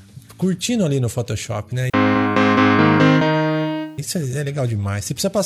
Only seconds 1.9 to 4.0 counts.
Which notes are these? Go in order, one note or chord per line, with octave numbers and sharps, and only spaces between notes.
G#2 C4
G#2
G#2 C4
G#2 C4
D#3 A#3
D#3 C4
D#3 D#4